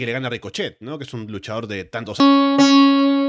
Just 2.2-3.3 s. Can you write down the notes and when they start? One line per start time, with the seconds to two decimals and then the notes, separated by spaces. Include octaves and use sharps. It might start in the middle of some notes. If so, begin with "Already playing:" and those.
Already playing: C#4
2.58 C#4